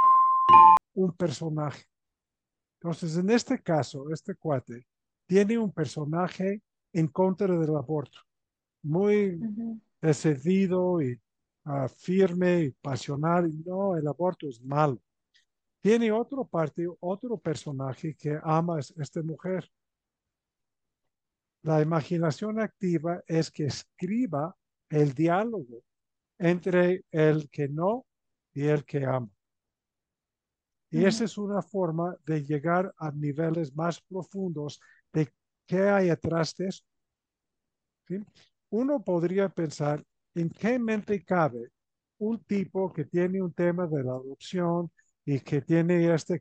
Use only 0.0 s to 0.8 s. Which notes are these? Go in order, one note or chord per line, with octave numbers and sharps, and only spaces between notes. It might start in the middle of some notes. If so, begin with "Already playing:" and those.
Already playing: C6
C6
A5